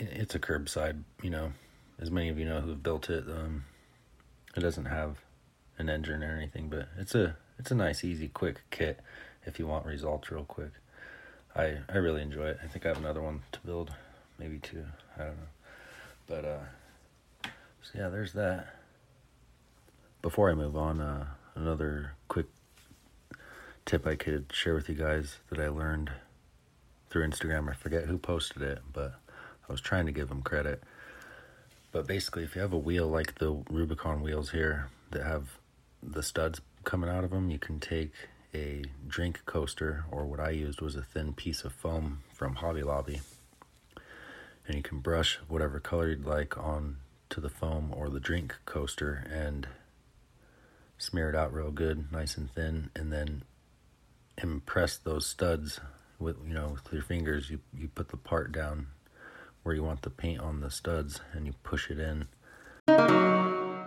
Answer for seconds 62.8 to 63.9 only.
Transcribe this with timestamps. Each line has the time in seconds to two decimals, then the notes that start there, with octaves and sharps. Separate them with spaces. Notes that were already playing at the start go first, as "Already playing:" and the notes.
62.88 D#4
62.98 A#3
63.08 F#3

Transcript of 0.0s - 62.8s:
It's a curbside, you know, as many of you know who've built it. Um, it doesn't have an engine or anything, but it's a it's a nice, easy, quick kit if you want results real quick. I I really enjoy it. I think I have another one to build, maybe two. I don't know. But uh, so yeah, there's that. Before I move on, uh, another quick tip I could share with you guys that I learned through Instagram. I forget who posted it, but I was trying to give them credit. But basically, if you have a wheel like the Rubicon wheels here that have the studs coming out of them, you can take a drink coaster, or what I used was a thin piece of foam from Hobby Lobby and you can brush whatever color you'd like on to the foam or the drink coaster and smear it out real good, nice and thin, and then impress those studs with you know with your fingers. You you put the part down where you want the paint on the studs, and you push it in